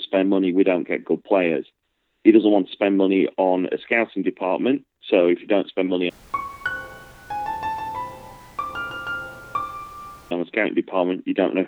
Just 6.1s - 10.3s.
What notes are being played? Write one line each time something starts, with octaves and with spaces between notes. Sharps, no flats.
C#6
F#6
G#5
A5
A5
A5
B5
D6
F6
F6
F6
D6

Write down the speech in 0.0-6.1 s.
spend money, we don't get good players. He doesn't want to spend money on a scouting department. So if you don't spend money